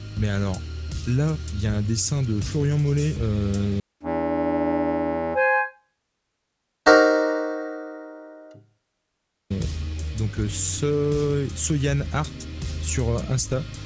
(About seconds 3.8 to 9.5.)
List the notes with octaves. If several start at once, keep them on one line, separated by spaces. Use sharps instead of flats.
E2 D4
C5 G#5
D#4 F#4 G4 A#4 C5